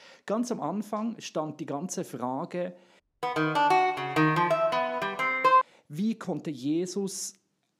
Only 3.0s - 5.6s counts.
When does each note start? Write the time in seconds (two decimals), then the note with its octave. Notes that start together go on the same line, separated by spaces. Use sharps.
3.23 B3
3.36 D#3
3.55 D4
3.70 F#4
3.97 C#3
4.16 D#3
4.36 F3
4.50 E5
4.72 B3
5.02 G3
5.19 C4
5.44 C5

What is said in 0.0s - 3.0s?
Ganz am Anfang stand die ganze Frage,